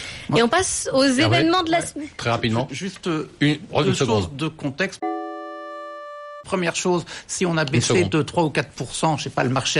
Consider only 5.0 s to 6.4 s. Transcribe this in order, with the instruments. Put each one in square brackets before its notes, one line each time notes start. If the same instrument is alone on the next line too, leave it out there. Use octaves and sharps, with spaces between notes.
[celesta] E4 G#4 F#5 [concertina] D5